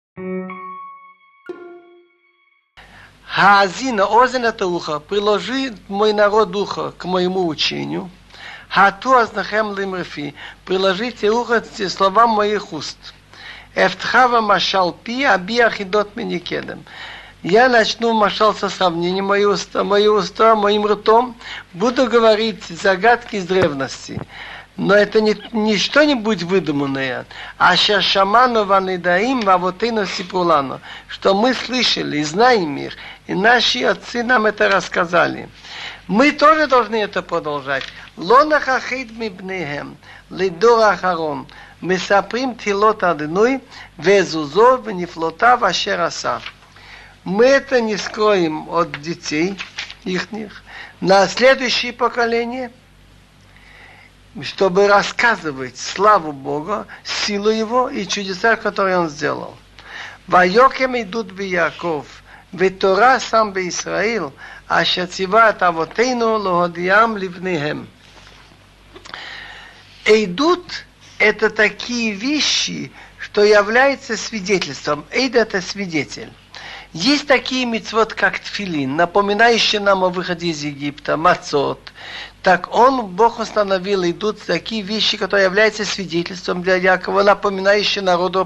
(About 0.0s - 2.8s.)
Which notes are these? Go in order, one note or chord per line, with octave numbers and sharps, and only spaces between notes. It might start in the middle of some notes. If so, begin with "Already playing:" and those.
F#3
C#6
F4 F6